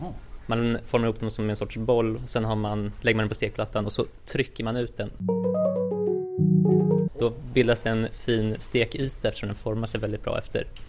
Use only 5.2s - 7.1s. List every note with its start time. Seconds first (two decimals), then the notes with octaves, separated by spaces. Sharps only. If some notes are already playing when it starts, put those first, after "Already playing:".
Already playing: G#2 F#3
5.29 A#4
5.44 B4
5.54 D#5
5.65 C#5
5.76 B4
5.91 G#4
6.07 F#4
6.38 G#2 D#3 F#3
6.65 G#4
6.69 F#4
6.80 G#4
6.91 A#4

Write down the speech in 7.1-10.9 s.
Då bildas det en fin stekyta eftersom den formar sig väldigt bra efter,